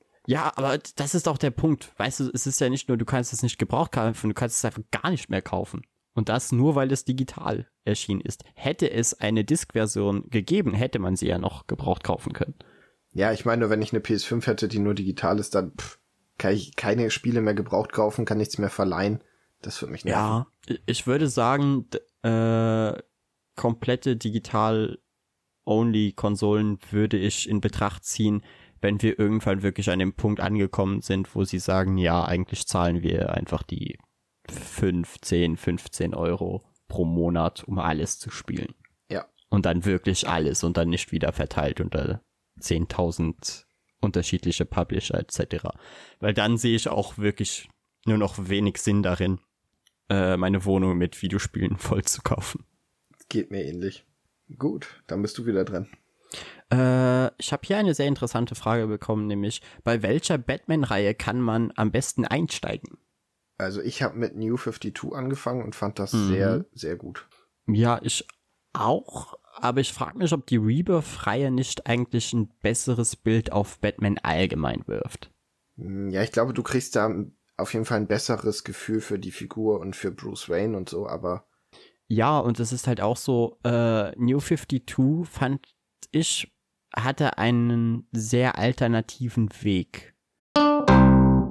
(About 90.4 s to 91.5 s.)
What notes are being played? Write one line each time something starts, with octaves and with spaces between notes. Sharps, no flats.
D4
C2 G3 C5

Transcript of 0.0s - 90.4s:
Ja, aber das ist auch der Punkt. Weißt du, es ist ja nicht nur, du kannst es nicht gebraucht kaufen, du kannst es einfach gar nicht mehr kaufen. Und das nur, weil es digital erschienen ist. Hätte es eine Disk-Version gegeben, hätte man sie ja noch gebraucht kaufen können. Ja, ich meine, wenn ich eine PS5 hätte, die nur digital ist, dann pff, kann ich keine Spiele mehr gebraucht kaufen, kann nichts mehr verleihen. Das würde mich nerven. Ja, ich würde sagen, äh, komplette digital-only-Konsolen würde ich in Betracht ziehen, wenn wir irgendwann wirklich an dem Punkt angekommen sind, wo sie sagen, ja, eigentlich zahlen wir einfach die 15, 15 Euro pro Monat, um alles zu spielen. Ja. Und dann wirklich alles und dann nicht wieder verteilt unter 10.000 unterschiedliche Publisher etc. Weil dann sehe ich auch wirklich nur noch wenig Sinn darin, äh, meine Wohnung mit Videospielen voll zu kaufen. Geht mir ähnlich. Gut, dann bist du wieder dran. Äh, ich habe hier eine sehr interessante Frage bekommen, nämlich bei welcher Batman-Reihe kann man am besten einsteigen? Also ich habe mit New 52 angefangen und fand das mhm. sehr, sehr gut. Ja, ich auch, aber ich frage mich, ob die Rebirth-Reihe nicht eigentlich ein besseres Bild auf Batman allgemein wirft. Hm, ja, ich glaube, du kriegst da auf jeden Fall ein besseres Gefühl für die Figur und für Bruce Wayne und so, aber. Ja, und es ist halt auch so, äh, New 52 fand ich, hatte einen sehr alternativen Weg.